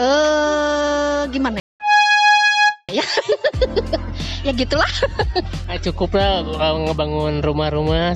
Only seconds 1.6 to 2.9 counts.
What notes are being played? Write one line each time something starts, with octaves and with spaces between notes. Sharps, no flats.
G#5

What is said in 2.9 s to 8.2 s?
ya? ya gitulah. Nah, cukup lah ngebangun rumah-rumah